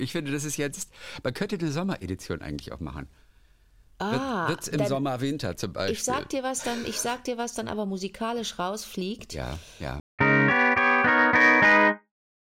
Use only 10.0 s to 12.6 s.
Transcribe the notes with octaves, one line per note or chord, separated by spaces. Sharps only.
C#3 G#3 D#4 A#4
B3 G4 C#5
B3 G4 C#5
B3 D#4 A#4 C#5
B3 D#4 A#4 C#5
G#3 D#4 G#4 B4